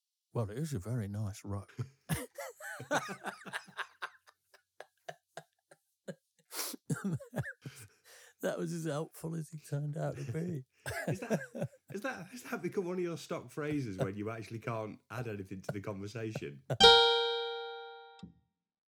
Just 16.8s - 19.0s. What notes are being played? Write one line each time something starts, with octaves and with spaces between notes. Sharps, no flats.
A#4 G5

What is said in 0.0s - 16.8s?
well, it is a very nice rug. that was as helpful as he turned out to be. is that is that has that become one of your stock phrases when you actually can't add anything to the conversation?